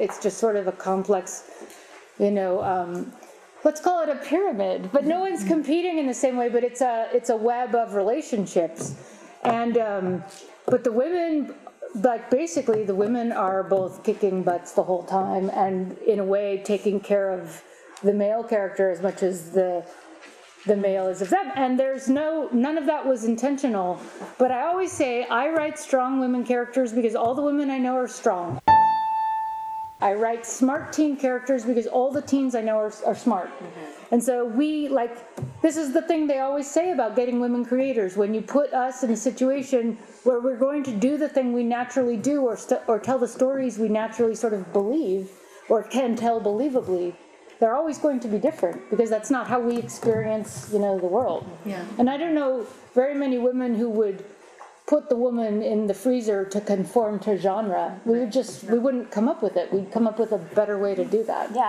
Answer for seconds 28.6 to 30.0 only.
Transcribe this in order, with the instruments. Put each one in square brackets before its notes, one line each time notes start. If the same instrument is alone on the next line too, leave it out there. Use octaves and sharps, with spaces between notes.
[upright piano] A5